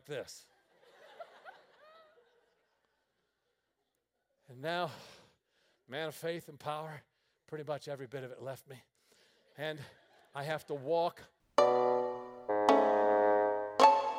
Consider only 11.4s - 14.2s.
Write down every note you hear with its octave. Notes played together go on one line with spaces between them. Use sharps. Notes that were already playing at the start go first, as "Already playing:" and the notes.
B2 D5
G#2
A3 C#4
C4 C#5 A5